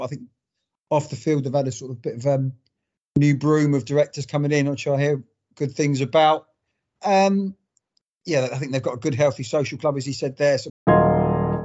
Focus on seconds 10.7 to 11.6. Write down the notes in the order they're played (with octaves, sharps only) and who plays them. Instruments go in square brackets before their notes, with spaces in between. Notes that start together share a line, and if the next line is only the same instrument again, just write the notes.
[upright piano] D#1 F#3 D#5 F5 C6 G#6